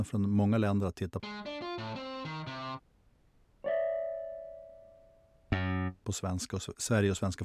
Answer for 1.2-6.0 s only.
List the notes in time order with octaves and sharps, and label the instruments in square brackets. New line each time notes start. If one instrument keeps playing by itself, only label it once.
[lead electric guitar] G#3
D4
F4
A2
C4
D#3
C3
[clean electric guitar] C#5 D5 E5
[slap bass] F#2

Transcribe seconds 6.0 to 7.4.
på svenska och, Sverige och svenska